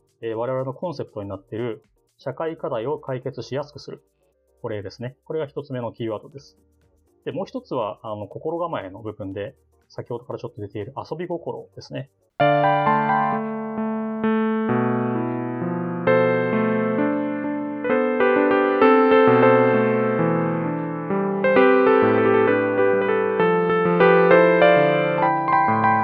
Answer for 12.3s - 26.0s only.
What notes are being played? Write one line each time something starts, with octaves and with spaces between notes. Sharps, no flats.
D3 D5 F5
G5 B5
A3 A5 C6
G5 B5
A3
A3
A3
B2
E4
F3
B2 A4 C5
A3
D4
D4
B4
B3 A4 C5
G4 B4
D4
G4
C4 A4
A4 C5
B2
A4 C5
A3
E3
D4
G3
C5
C4 G4 B4
A4
A2
A4
G4
A4
D4 G4 B4
G4 B4
G3
B4
A4
F3 A4
A4
F3
G4 B4
E4 A4 C5
D5 F5
D3
A5
E4 G5 B5
C6
G5 B5
A2
G5 B5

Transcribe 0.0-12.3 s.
えー、我々のコンセプトになっている社会課題を解決しやすくする。これですね。これが一つ目のキーワードです。で、もう一つは、あの、心構えの部分で、先ほどからちょっと出ている遊び心ですね。